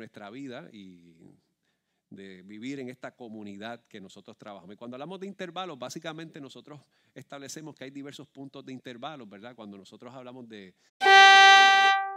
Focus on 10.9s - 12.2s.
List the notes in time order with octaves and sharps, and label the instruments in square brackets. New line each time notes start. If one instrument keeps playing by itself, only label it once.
[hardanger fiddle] G4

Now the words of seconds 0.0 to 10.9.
nuestra vida y de vivir en esta comunidad que nosotros trabajamos. Y cuando hablamos de intervalos, básicamente nosotros establecemos que hay diversos puntos de intervalos, ¿verdad? Cuando nosotros hablamos de,